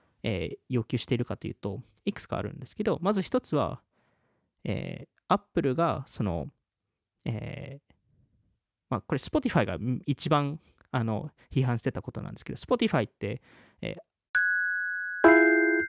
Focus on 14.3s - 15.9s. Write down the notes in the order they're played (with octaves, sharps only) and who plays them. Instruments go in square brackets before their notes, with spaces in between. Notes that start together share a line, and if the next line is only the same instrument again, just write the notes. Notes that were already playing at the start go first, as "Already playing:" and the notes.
[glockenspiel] F#6 G#6
[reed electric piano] E4 F4 G#4 [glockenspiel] G6 C7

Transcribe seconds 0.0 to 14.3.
えー要求しているかというと、いくつかあるんですけど、まず一つは、えー、Apple が、その、えー まあ、これ Spotify がん一番 あの批判してたことなんですけど、Spotify って、えー、